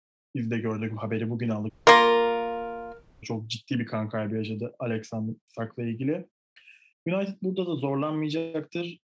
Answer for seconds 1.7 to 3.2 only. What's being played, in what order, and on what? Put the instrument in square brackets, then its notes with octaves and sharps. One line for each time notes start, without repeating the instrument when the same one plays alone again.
[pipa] A#3 F4 [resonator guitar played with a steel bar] A#4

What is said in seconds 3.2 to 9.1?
Çok ciddi bir kan kaybı yaşadı Alexander Sak'la ilgili. United burada da zorlanmayacaktır.